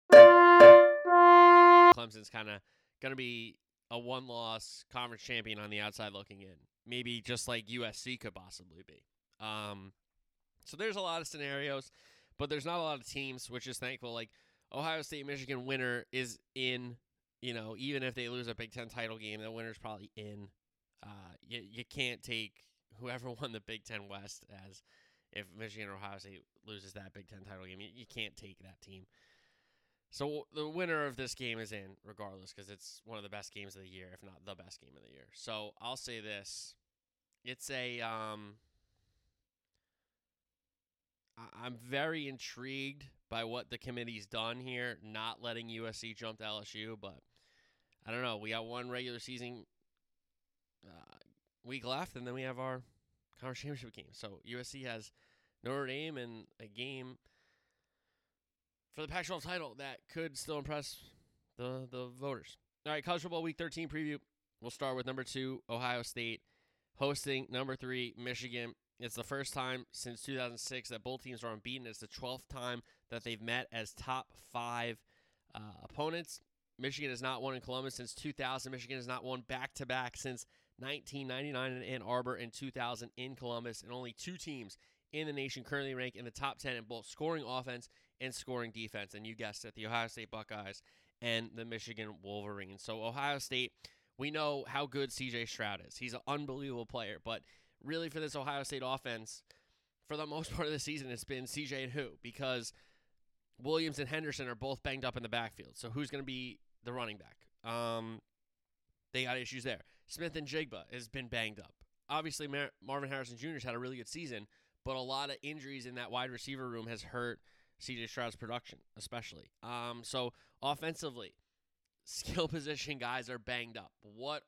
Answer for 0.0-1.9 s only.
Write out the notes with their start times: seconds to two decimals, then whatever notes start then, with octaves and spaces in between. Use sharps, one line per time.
0.12 F4 D5
0.60 D5
1.07 F4